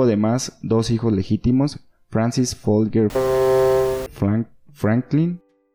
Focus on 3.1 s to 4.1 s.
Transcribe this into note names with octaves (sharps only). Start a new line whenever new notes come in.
C3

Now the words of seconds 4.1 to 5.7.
Franklin,